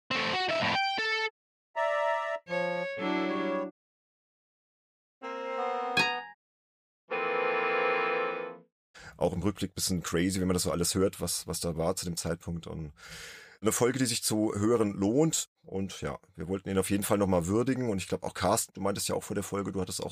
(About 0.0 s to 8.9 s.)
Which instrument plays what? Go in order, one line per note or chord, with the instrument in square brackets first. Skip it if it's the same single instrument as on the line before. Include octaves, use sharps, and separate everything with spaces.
[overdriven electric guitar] A3 C4
F#4
D#3 E5
F2 A2
G5
A4
[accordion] D5 E5 A#5
[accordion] F3 [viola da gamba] C#5
[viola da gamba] F#3 D4 E4 [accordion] A4
[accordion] G3 C#5
[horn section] A#3 C4
[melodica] B3
[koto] G#5 A#5
[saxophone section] E3 F3 A#3 C4 A4 B4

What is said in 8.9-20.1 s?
Auch im Rückblick bisschen crazy, wenn man das so alles hört, was, was da war zu dem Zeitpunkt. Und eine Folge, die sich zu hören lohnt. Und ja, wir wollten ihn auf jeden Fall nochmal würdigen. Und ich glaube auch Carsten, du meintest ja auch vor der Folge, du hattest auch